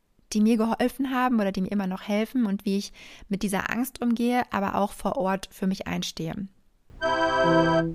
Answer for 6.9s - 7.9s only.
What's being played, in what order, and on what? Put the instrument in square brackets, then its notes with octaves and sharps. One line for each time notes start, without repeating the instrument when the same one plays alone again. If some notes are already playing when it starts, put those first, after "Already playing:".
[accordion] C3 E4 G6
[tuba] E3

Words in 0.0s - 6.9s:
die mir geholfen haben oder die mir immer noch helfen und wie ich mit dieser Angst umgehe, aber auch vor Ort für mich einstehe.